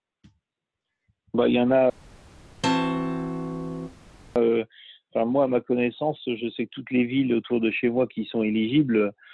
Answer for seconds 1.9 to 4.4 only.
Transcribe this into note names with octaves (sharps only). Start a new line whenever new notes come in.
E3 C4 F#4 A5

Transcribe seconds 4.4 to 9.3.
Euh, enfin, moi, à ma connaissance, je sais que toutes les villes autour de chez moi qui sont éligibles,